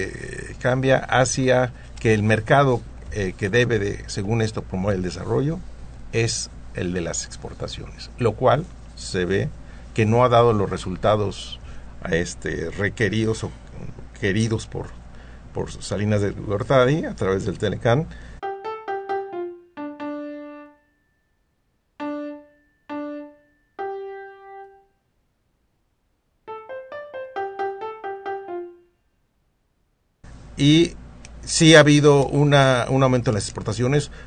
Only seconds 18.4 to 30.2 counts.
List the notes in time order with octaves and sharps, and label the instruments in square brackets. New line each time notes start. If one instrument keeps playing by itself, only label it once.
[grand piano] G4
A4
G4
G4
F4
D4
D4
D4
D4
G4
A4
C5
D5
C5
G4
G4
A4
G4
G4
F4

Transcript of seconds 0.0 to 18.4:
cambia hacia que el mercado eh, que debe de, según esto, promover el desarrollo es el de las exportaciones, lo cual se ve que no ha dado los resultados a este requeridos o queridos por, por Salinas de Gortari a través del Telecan